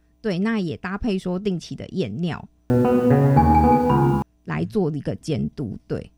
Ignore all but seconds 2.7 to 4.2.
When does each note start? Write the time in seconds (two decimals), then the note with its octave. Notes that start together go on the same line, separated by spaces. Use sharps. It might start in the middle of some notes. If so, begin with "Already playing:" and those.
Already playing: B2
2.85 B3
3.10 C#3
3.36 D#2 G#5
3.55 G#5
3.64 B3
3.72 G#5
3.90 C#2 B5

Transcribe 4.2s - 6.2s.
来做一个监督，对。